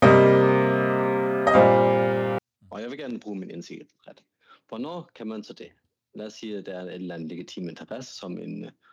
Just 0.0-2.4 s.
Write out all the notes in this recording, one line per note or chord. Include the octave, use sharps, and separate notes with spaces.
C3 G3 A#3 D#5
D#5
A#2 G3 C4 F5